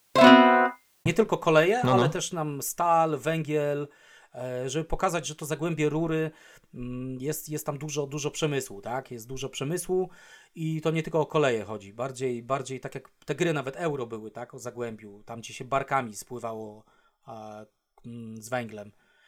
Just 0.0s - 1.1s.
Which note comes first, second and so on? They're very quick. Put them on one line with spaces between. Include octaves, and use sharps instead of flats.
C5 E5 B3 F#4 C4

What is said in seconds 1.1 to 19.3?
Nie tylko koleje, no, no. ale też nam stal, węgiel, żeby pokazać, że to zagłębie rury mm, jest, jest tam dużo, dużo przemysłu, tak? Jest dużo przemysłu i to nie tylko o koleje chodzi, bardziej, bardziej tak jak te gry nawet euro były, tak? O zagłębiu, tam gdzie się barkami spływało a, mm, z węglem.